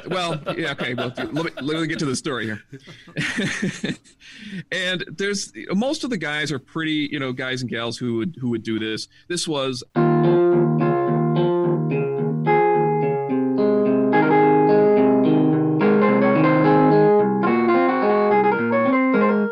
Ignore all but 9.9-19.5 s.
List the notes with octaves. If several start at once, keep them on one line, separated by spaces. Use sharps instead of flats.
D#2 F4
F3
D#2
C#3 F4
D#2
F3
D#2
C#3
D#2
F3 G#4
D#2
C#3
C3
G#3
C3
D#3 G#4
A#4
G#4
C3
G#3
C3
D#3
C3
G#3 A#4
C5
C3
C#5
D#3
C5
C4 G#4
G#3
C2
F4
A#2 F#4
F4
C4
F#4
G#3
F#4
C2 G#4
G#4
A#4
A#2
C#5
C4
C5
G#3 A#4
C5
A#4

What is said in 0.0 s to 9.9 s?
Well, yeah, okay. Well, let me, let me get to the story here. and there's most of the guys are pretty, you know, guys and gals who would who would do this. This was